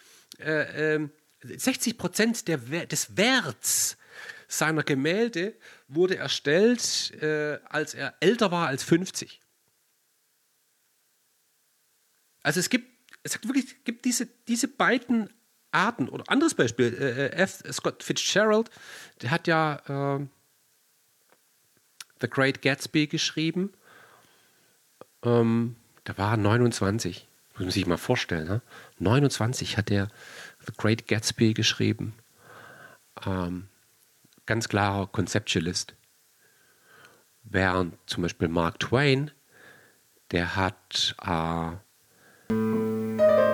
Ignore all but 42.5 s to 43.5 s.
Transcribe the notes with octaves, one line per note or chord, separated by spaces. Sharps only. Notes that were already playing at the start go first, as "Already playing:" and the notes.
Already playing: A2 A3
A2
D#5
D5
C5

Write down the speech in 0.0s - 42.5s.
äh, äh, 60 Prozent des Werts seiner Gemälde wurde erstellt, äh, als er älter war als 50. Also es gibt, es wirklich, gibt diese, diese beiden Arten. Oder anderes Beispiel, äh, äh F. Scott Fitzgerald, der hat ja äh, The Great Gatsby geschrieben. Ähm, da war er 29. Muss man sich mal vorstellen. Ne? 29 hat er The Great Gatsby geschrieben. Ähm, ganz klarer Conceptualist. Während zum Beispiel Mark Twain, der hat äh,